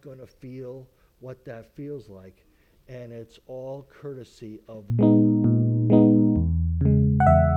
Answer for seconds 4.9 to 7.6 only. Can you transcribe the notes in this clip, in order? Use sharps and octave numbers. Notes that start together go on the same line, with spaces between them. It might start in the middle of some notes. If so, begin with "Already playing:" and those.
Already playing: A#2
G#3 B3 D#4
A#2
G#3 B3 D#4
E2
C#3 G#3
F#5
E2 E5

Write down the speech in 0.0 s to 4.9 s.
going to feel what that feels like. And it's all courtesy of